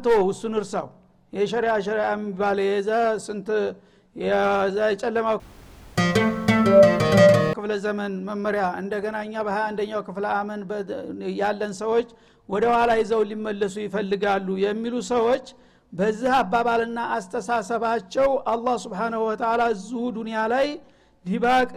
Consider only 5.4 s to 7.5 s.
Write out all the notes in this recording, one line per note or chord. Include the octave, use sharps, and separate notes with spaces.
F3
A3
A3
G3
F3
D#3
G3
F3
F3
D#3